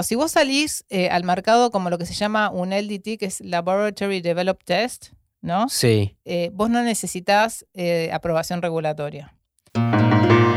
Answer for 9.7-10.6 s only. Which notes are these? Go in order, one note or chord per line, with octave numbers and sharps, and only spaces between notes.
A#2
G#2
A#2
G#2
F4
A#2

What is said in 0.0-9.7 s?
Si vos salís eh, al mercado como lo que se llama un LDT, que es Laboratory Developed Test, ¿no? Sí, eh, vos no necesitas eh, aprobación regulatoria.